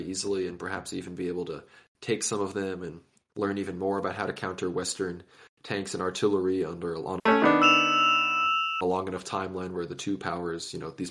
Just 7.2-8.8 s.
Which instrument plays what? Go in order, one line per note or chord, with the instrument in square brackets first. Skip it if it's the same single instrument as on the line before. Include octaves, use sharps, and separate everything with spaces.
[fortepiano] A3 C#4
D#3 B3 D4
[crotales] E6 E7 F7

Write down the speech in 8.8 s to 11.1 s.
a long enough timeline where the two powers, you know, these